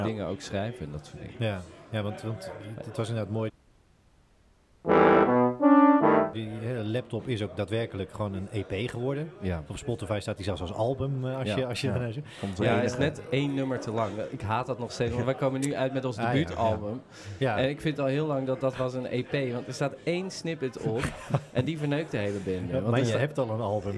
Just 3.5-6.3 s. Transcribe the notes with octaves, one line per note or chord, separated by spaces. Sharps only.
G#1 E2 E3 G3 A4
B2
C#4 D4
G2 D#3 A3 E4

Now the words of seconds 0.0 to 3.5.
dingen ook schrijven en dat soort dingen. Ja. Ja, want, want het was inderdaad mooi.